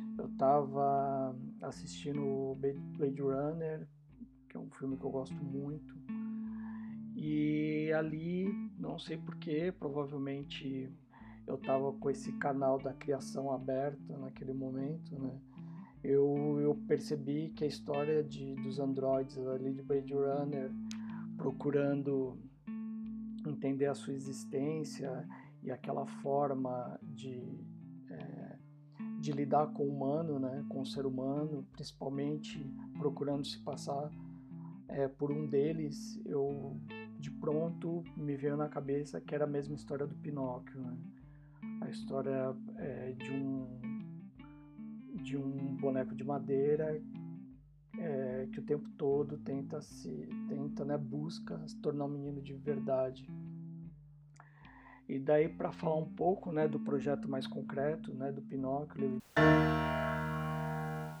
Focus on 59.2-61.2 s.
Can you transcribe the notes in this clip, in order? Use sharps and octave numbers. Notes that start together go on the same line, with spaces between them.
D#2 D#3 E5 A6